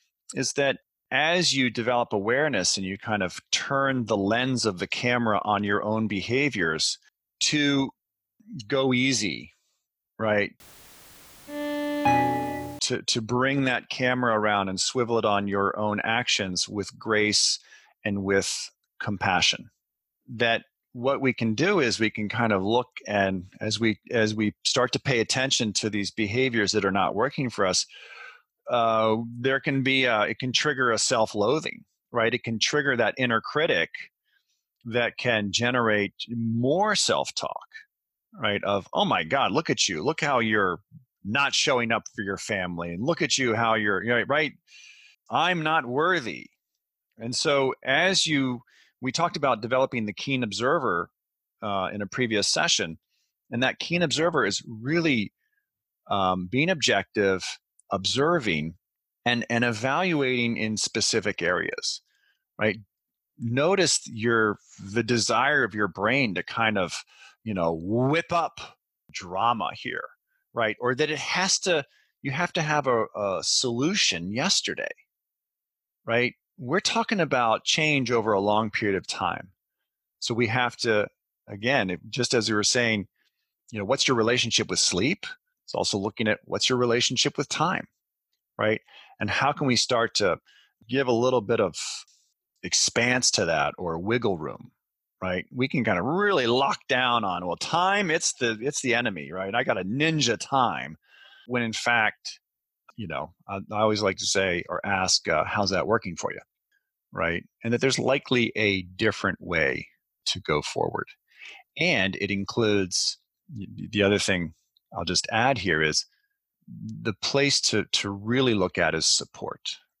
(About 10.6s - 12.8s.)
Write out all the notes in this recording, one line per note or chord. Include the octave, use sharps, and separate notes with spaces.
D4
F2 B2 G#5 B6